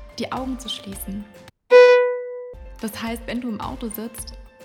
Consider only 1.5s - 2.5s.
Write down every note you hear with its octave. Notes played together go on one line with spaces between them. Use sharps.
B4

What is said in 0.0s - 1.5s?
die Augen zu schließen.